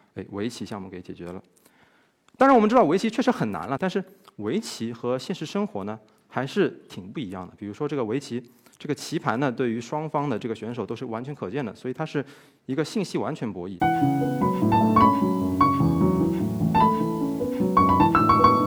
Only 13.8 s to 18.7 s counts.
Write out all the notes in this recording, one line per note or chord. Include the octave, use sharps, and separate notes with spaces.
E3 F#5
C#3
B3
F#3 B5
A2
A5
A3
C#6
C#4 B5
F#3
F#2
C#3 C#6
E2
F#3
E3
A2
A1
A5
A3 B5
E3
C#4
B3
F#3
F#2 C#6
B5
E3 A5
E6
A2
C#6
B3 C#6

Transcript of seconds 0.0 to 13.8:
哎围棋项目给解决了。当然，我们知道围棋确实很难了，但是围棋和现实生活呢还是挺不一样的。比如说这个围棋，这个棋盘呢对于双方的这个选手都是完全可见的，所以它是一个信息完全博弈。